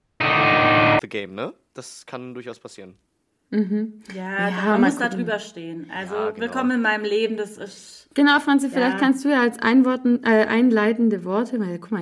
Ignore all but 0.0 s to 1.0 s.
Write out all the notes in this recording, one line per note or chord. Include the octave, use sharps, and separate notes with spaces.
D3 D#4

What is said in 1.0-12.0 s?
the game, ne? Das kann durchaus passieren. Ja, Ja, man muss da drüber stehen. Also Ja, genau. willkommen in meinem Leben, das ist. Genau, Franzi, vielleicht Ja. kannst du ja als Einworten, äh, einleitende Worte, weil guck mal,